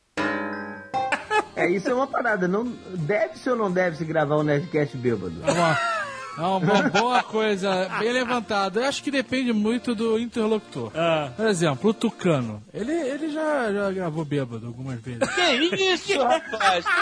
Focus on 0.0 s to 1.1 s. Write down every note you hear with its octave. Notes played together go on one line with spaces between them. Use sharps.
G2 G#3 D#4 B4 C#5
G6
C5 G5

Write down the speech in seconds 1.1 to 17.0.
É, isso é uma parada. Não, deve-se ou não deve-se gravar o Nerdcast bêbado? É uma, é uma boa coisa, bem levantado. Eu acho que depende muito do interlocutor. Ah. Por exemplo, o Tucano. Ele, ele já, já gravou bêbado algumas vezes. Que isso, rapaz?